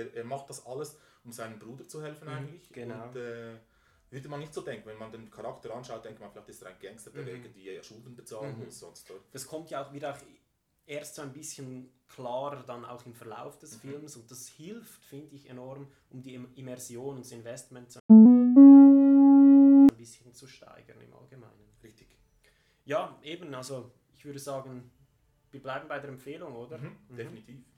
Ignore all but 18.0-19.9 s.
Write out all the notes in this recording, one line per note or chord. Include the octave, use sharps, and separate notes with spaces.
A3
B3
C#4